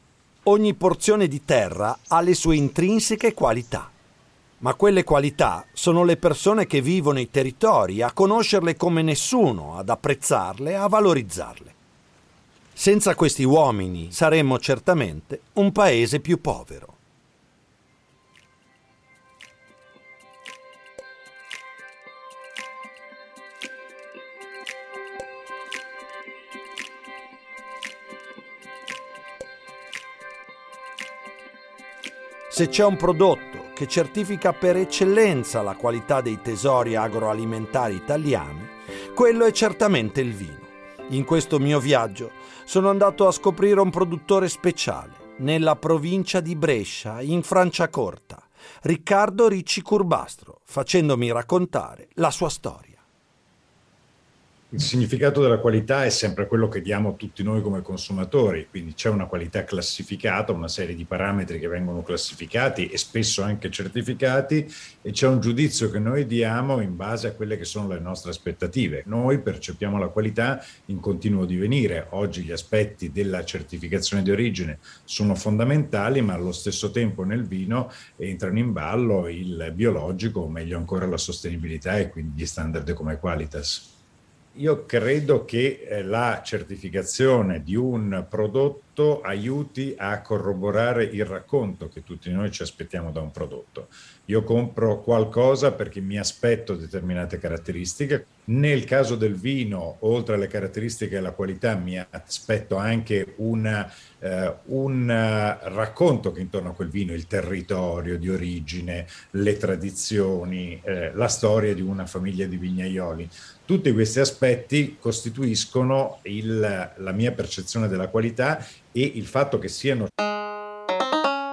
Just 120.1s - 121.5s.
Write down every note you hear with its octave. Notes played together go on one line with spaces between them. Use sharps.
G#3
F#3
C4
D#4
C#4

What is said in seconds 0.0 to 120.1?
Ogni porzione di terra ha le sue intrinseche qualità ma quelle qualità sono le persone che vivono i territori, a conoscerle come nessuno, ad apprezzarle, a valorizzarle. Senza questi uomini saremmo certamente un paese più povero. Se c'è un prodotto che certifica per eccellenza la qualità dei tesori agroalimentari italiani, quello è certamente il vino. In questo mio viaggio sono andato a scoprire un produttore speciale nella provincia di Brescia, in Franciacorta, Riccardo Ricci Curbastro, facendomi raccontare la sua storia. Il significato della qualità è sempre quello che diamo tutti noi come consumatori, quindi c'è una qualità classificata, una serie di parametri che vengono classificati e spesso anche certificati e c'è un giudizio che noi diamo in base a quelle che sono le nostre aspettative. Noi percepiamo la qualità in continuo divenire. Oggi gli aspetti della certificazione di origine sono fondamentali, ma allo stesso tempo nel vino entrano in ballo il biologico, o meglio ancora la sostenibilità e quindi gli standard come qualitas. Io credo che eh, la certificazione di un prodotto aiuti a corroborare il racconto che tutti noi ci aspettiamo da un prodotto. Io compro qualcosa perché mi aspetto determinate caratteristiche. Nel caso del vino, oltre alle caratteristiche e alla qualità, mi aspetto anche una, eh, un racconto che intorno a quel vino, il territorio di origine, le tradizioni, eh, la storia di una famiglia di vignaioli. Tutti questi aspetti costituiscono il, la mia percezione della qualità e il fatto che siano